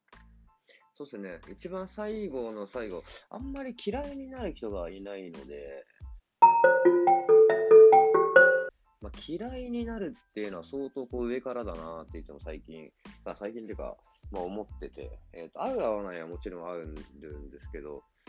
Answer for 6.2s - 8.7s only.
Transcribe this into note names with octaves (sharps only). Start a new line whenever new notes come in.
A#5
C5
F4
G5
A4
E5
A4
G5
G4
C5